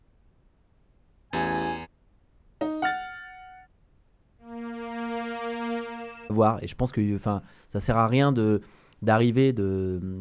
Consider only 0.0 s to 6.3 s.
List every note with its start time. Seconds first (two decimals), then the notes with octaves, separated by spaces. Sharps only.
1.33 A1 E2 G#5 G#6
2.61 D#4
2.82 F#5 F6 A6
4.38 A#3
5.83 E7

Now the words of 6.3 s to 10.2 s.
voir. Et je pense que, enfin, ça sert à rien de d'arriver de,